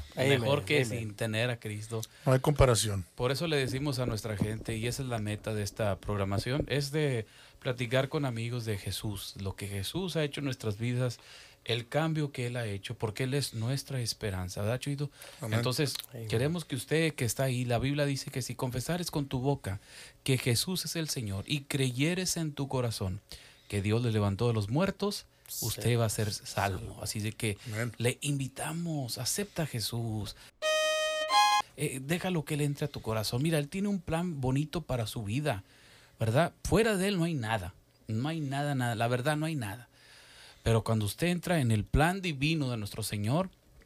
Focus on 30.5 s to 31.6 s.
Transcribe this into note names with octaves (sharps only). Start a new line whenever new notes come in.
D#5
G#5 C6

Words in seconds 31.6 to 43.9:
eh, déjalo que Él entre a tu corazón. Mira, Él tiene un plan bonito para su vida, ¿verdad? Fuera de Él no hay nada, no hay nada, nada, la verdad no hay nada. Pero cuando usted entra en el plan divino de nuestro Señor,